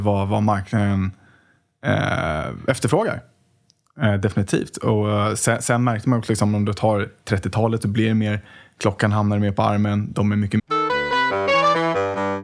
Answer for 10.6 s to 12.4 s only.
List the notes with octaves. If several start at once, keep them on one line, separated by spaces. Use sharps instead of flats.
D#3 A4
D2 B4
C3 B4
G2
C#5
E3
D5
E3
G2
G2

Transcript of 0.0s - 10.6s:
vad, vad marknaden eh, efterfrågar. Eh, definitivt. Och eh, sen, sen, märkte man också liksom, om du tar 30-talet, så blir det mer, klockan hamnar mer på armen, de är mycket,